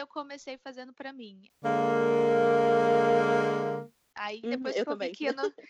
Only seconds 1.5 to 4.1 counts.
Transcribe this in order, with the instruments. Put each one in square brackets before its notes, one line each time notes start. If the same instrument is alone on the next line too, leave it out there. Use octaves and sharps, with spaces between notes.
[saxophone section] D3 G#3 A#3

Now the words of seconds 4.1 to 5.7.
Aí uhum, depois uhum, que eu, vi que eu não,